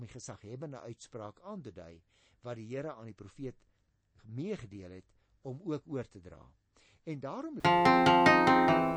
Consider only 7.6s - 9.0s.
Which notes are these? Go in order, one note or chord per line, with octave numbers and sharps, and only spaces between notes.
F3
C4
F3
D#4
C4
E3